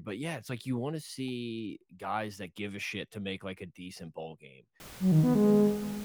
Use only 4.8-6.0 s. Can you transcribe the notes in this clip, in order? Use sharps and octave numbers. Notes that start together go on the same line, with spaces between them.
F#3
D#3
B3
G#3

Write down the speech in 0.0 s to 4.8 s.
But yeah, it's like you want to see guys that give a shit to make like a decent bowl game.